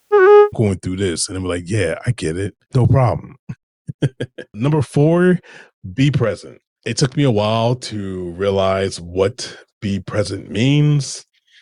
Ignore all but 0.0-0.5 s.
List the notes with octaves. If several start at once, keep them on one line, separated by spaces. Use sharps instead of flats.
G#4
F#4
G#4